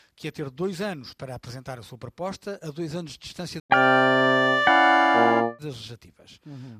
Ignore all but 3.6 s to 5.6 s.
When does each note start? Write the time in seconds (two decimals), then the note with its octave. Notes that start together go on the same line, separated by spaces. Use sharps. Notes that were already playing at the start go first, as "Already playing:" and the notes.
3.72 C3 D5 G5 F6
4.67 C#4 E4 F5 F#5
5.15 A#2